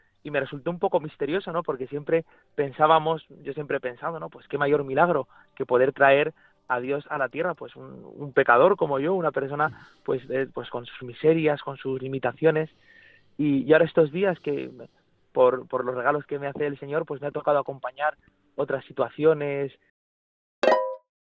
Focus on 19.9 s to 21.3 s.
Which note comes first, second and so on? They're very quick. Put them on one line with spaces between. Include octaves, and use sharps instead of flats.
C5 D#5 B5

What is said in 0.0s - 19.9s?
Y me resultó un poco misterioso, ¿no? Porque siempre pensábamos, yo siempre he pensado, ¿no? Pues qué mayor milagro que poder traer a Dios a la tierra, pues un, pecador como yo, una persona pues, pues con sus miserias, con sus limitaciones. Y, y ahora estos días que por, por los regalos que me hace el Señor, pues me ha tocado acompañar otras situaciones,